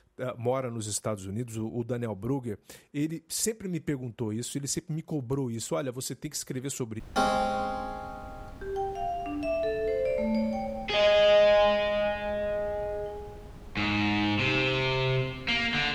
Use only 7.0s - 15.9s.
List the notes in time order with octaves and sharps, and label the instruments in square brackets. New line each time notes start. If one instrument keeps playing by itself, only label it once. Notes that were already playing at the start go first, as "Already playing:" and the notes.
[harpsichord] G#3 C4 C#4
[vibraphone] G4
G5
F5
D4
E5
A4
C5
D5
A3
C#5
G5
[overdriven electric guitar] G#4 D#5
G#2
C3
A#3
D3